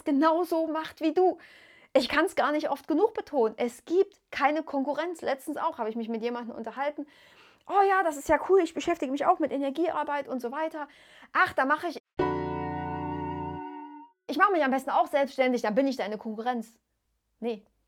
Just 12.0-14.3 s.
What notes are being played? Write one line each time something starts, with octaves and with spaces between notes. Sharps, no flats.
F2 D3 D4 F#4 A#5 B5